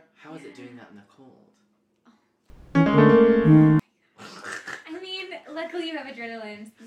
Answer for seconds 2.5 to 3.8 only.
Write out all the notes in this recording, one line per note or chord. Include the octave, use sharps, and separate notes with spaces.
E3 C#4
G#3
D3 A#3
A3
A#3
D#3